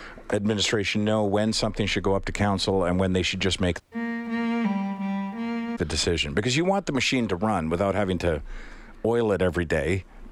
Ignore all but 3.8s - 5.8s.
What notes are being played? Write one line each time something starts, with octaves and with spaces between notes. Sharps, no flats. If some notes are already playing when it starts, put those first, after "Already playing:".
A#3
A#3
G3
G3
A#3